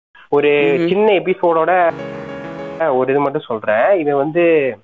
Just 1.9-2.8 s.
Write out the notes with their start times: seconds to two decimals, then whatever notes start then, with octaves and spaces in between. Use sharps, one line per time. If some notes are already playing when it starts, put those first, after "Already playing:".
Already playing: C#2 C#3 E3 A#4
1.99 G#3 C#5
2.13 D#2
2.28 C#3 C#5
2.44 E3
2.59 G#3 C#5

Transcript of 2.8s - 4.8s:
ஒரு இது மட்டும் சொல்றேன் இவன் வந்து